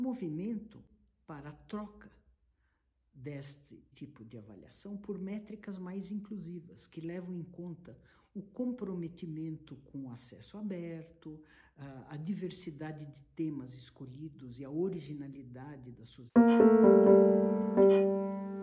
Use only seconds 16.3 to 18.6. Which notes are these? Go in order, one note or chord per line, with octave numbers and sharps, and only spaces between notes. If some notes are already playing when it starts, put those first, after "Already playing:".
A#3
A3
G3
G3
G3